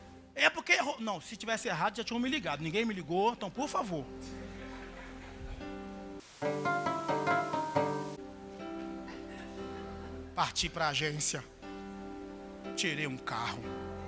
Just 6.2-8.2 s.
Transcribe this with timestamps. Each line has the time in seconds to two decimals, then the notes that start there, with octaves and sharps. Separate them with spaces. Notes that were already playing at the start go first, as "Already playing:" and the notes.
6.42 D3 G3
6.65 F4
6.86 E4
7.08 D3 G3 D#4
7.27 E4 F4
7.53 D#4
7.75 D3 G3 D#4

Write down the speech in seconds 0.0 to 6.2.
É porque errou. Não, se tivesse errado, já tinham me ligado. Ninguém me ligou, então, por favor.